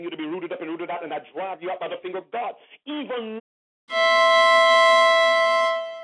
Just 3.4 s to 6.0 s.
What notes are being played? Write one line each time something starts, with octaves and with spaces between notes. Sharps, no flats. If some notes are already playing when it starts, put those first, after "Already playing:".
E5 C6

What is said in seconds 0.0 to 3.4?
you to be rooted up and rooted out, and I drive you out by the finger of God, even